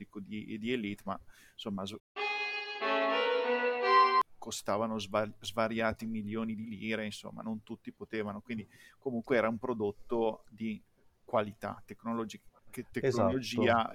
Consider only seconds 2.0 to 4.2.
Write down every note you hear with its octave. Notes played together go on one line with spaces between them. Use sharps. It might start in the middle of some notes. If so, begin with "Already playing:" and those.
G#4
A3 C#4
A#4 B4
B3
G4 C6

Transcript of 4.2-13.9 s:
costavano sva- svariati milioni di lire insomma non tutti potevano quindi comunque era un prodotto di qualità tecnologica tecnologia esatto.